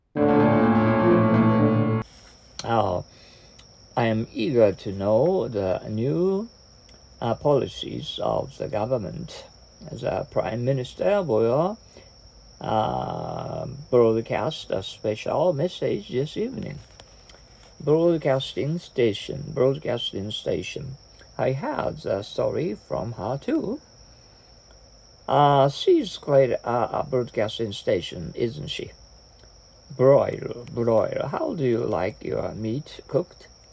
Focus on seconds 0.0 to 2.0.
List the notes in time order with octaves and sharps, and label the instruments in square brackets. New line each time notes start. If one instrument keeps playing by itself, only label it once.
[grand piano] A2 [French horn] D3
[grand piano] A#2
A2
A#2
A2
A#2
A2
[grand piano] A#2 [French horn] F3
[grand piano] A2
A#2
[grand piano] A2 [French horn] E3
[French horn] D3